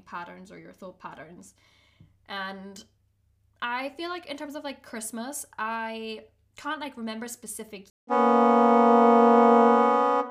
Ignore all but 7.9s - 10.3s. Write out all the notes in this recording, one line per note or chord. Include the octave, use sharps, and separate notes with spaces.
A#3 B3 C#4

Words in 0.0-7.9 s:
patterns or your thought patterns. And i feel like in terms of like christmas i can't like remember specific